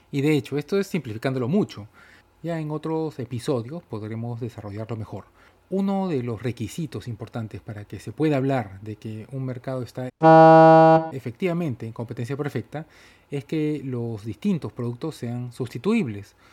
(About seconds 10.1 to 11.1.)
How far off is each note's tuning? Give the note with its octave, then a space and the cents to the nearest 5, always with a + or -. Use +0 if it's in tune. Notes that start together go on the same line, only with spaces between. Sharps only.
E3 -40